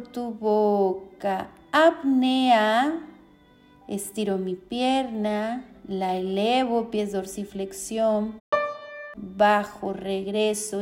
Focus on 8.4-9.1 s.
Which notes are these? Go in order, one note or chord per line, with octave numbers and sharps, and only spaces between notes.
D5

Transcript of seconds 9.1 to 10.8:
Bajo, regreso,